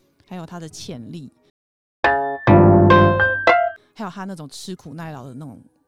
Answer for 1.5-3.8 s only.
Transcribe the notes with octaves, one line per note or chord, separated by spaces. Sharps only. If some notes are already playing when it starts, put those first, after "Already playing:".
C#3 A6
G#1 G2 F3 G3
C5
G6
E5 F5